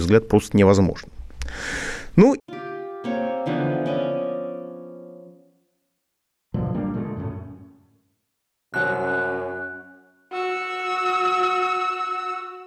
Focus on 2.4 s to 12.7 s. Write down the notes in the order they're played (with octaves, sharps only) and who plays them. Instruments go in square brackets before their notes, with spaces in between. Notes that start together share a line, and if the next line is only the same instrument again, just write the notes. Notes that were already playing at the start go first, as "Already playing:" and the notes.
[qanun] F4 G4
A#3 C4 C#5
D3 E3 F3 B3
C#4 D5 D#5
[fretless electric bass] B2 D3 F3 F#3
A1 G3 A#3 D4
A#2 D3 G#3 A3
F#2 A2 A#3 C#4
[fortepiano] C2 F#3 [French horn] F#2 [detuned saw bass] C#4 [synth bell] F#6
[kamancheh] F#4 E6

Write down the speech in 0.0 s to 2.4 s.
взгляд, просто невозможно. Ну